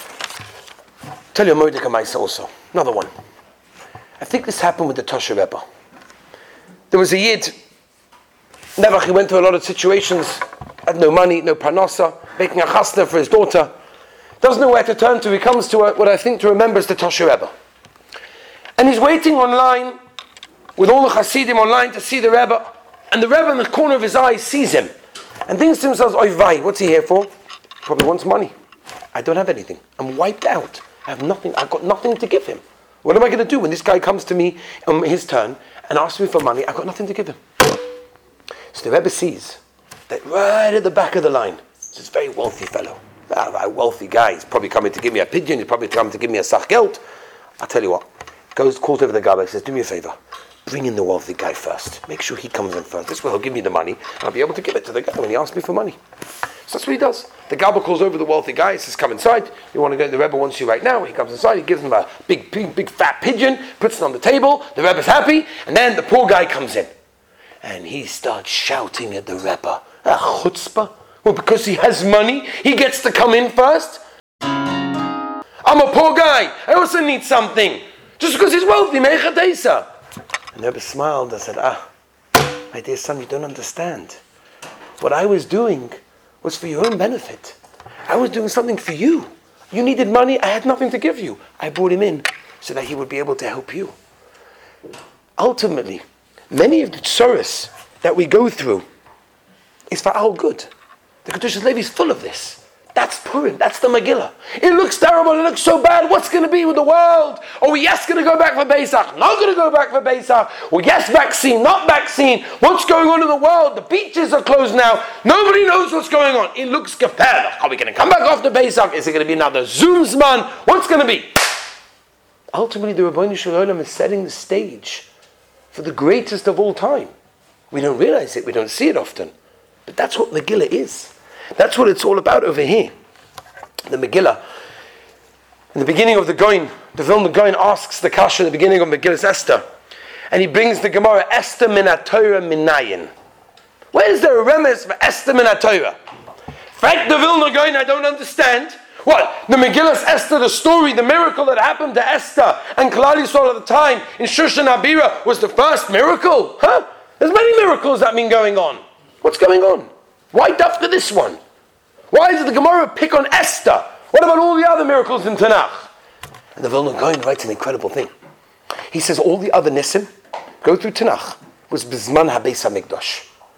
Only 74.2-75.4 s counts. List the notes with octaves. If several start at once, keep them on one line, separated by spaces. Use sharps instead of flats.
C#3 C4 E4 F4 F5 C6
F#3 F4 A#5
D#4 G#4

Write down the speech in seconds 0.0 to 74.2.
Tell you a Mordecai also. Another one. I think this happened with the Tosher Rebbe. There was a Yid, never he went through a lot of situations, had no money, no parnasa, making a chasna for his daughter, doesn't know where to turn to. He comes to what I think to remember is the Tosher Rebbe. And he's waiting online with all the Hasidim online to see the Rebbe. And the Rebbe in the corner of his eye sees him and thinks to himself, Oy vay, what's he here for? Probably wants money. I don't have anything. I'm wiped out. I have nothing. I've got nothing to give him. What am I going to do when this guy comes to me on his turn and asks me for money? I've got nothing to give him. So the Rebbe sees that right at the back of the line, this very wealthy fellow, ah, a wealthy guy. He's probably coming to give me a pidyon. He's probably coming to give me a sachgelt. I'll tell you what. Goes, calls over the guy, says, "Do me a favor. Bring in the wealthy guy first. Make sure he comes in first. This way he'll give me the money. and I'll be able to give it to the guy when he asks me for money." So that's what he does. The Gabba calls over the wealthy guy, he says, Come inside. You want to go? The Rebbe wants you right now. He comes inside, he gives him a big, big, big fat pidyon, puts it on the table. The Rebbe's happy, and then the poor guy comes in. And he starts shouting at the Rebbe, a chutzpah. Well, because he has money, he gets to come in first.